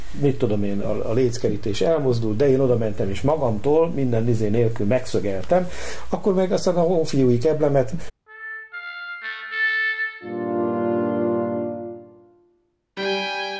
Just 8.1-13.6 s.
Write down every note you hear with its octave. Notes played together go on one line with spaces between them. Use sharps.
A4
F5
A3
A4
G2 A#2 D#3 D4 F4
G3 G5 G#5